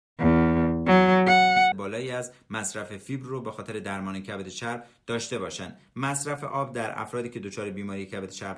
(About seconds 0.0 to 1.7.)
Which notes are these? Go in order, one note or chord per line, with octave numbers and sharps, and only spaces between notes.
E2
F#3
F#5